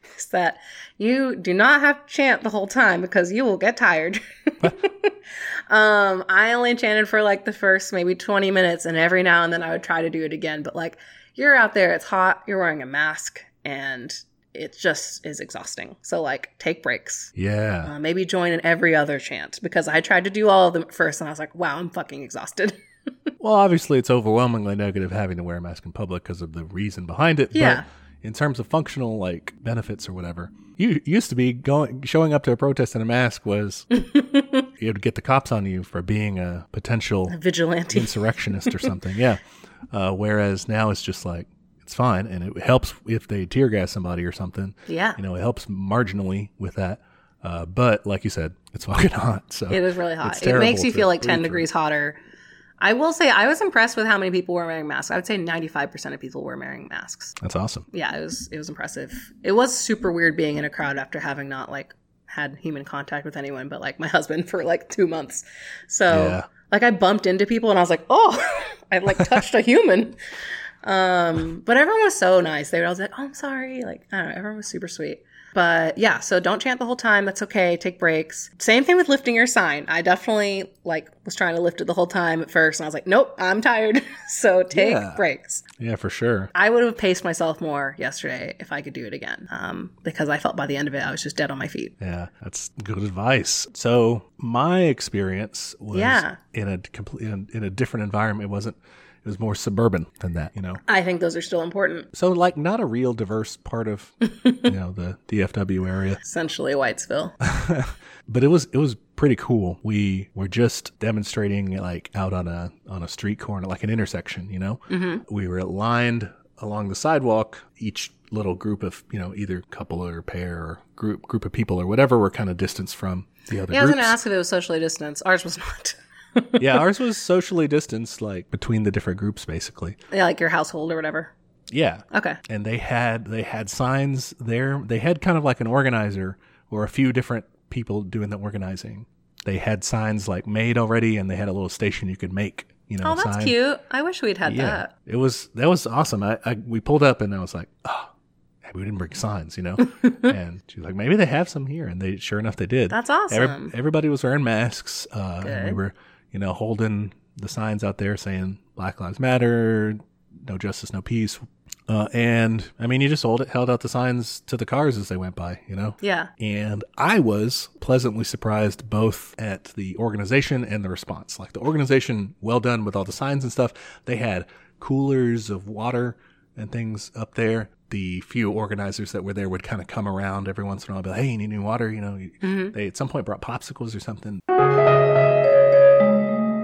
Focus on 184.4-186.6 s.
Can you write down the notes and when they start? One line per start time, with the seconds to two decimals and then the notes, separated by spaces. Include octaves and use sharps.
184.49 F#4
184.58 C#3 G#4
184.78 E5
184.87 C#3 D#5
185.15 C#3 E5
185.44 C#5
185.72 C#5
186.00 G#3
186.29 A3